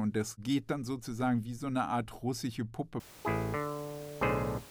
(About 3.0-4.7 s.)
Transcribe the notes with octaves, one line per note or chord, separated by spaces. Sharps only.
A1 E4 G#4
D3
B1 A2 D3 G#4 C5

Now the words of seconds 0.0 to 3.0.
Und das geht dann sozusagen wie so eine Art russische Puppe.